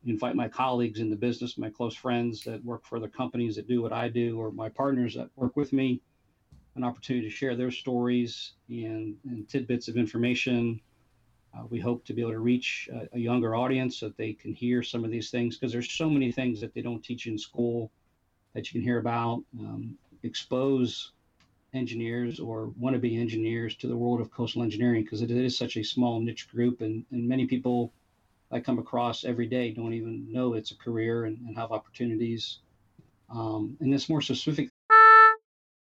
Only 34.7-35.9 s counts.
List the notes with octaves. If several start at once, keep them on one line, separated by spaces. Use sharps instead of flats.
A4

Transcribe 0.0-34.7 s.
invite my colleagues in the business, my close friends that work for the companies that do what I do, or my partners that work with me, an opportunity to share their stories and, and tidbits of information uh, we hope to be able to reach a, a younger audience so that they can hear some of these things because there's so many things that they don't teach in school that you can hear about. Um, expose engineers or wannabe engineers to the world of coastal engineering because it is such a small niche group and, and many people I come across every day don't even know it's a career and, and have opportunities. Um, and there's more specific